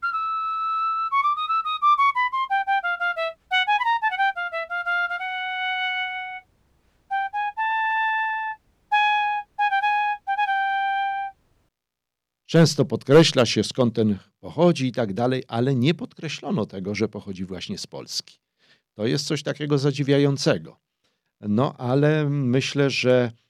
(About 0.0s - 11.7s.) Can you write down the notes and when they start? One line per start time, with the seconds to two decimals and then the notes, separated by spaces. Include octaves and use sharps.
0.02 F6
0.13 E6
1.11 C#6
1.23 D6
1.36 D#6
1.48 E6
1.64 D#6
1.82 D6
1.98 C#6
2.15 B5
2.32 C6
2.50 G5
2.67 G5
2.83 F5
2.99 F5
3.16 E5
3.51 F#5
3.67 G#5
3.79 B5
3.84 A#5
4.02 A5
4.10 F#5
4.18 G5
4.36 F5
4.52 E5
4.69 F5
4.85 F5
5.09 F5
5.19 F#5
7.10 G5
7.33 G#5
7.57 A5
8.91 G#5
9.58 G#5
9.70 G5
9.82 G#5
10.27 G5
10.37 G#5
10.47 G5